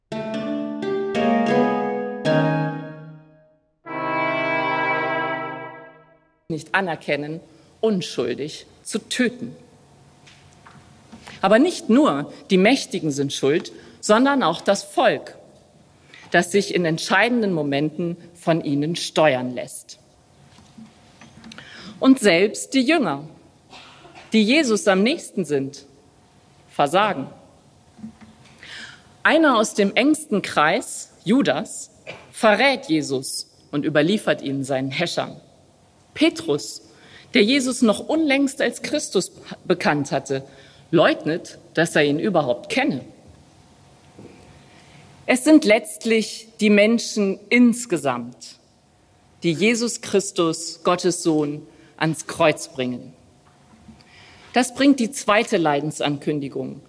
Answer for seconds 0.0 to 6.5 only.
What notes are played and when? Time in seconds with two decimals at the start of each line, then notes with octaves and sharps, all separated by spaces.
0.12 A3
0.34 D4
0.82 G4
1.15 G#3 A#3 C#5 D#5
1.46 B3 G#4 C#5
2.25 D#3 C#4 D#4 G#5
3.87 C3 D#3 E4